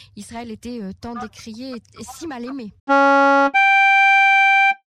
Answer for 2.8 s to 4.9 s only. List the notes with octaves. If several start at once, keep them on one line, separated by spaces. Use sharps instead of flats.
C#4
G5